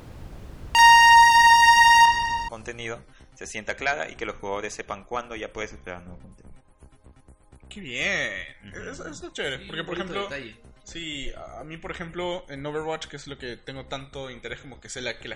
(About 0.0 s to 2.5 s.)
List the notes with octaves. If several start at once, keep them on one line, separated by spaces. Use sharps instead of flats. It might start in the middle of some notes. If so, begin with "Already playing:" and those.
A#5 A#6